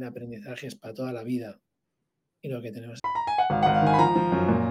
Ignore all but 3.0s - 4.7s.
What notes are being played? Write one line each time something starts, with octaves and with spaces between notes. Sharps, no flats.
B5
A#5
G#5
F#5
G#1 F5
G#1 F#5
F5
D#3 G#5
B5
F3 A#5
F3
F#2
A#2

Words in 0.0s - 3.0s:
aprendizajes para toda la vida. Y lo que tenemos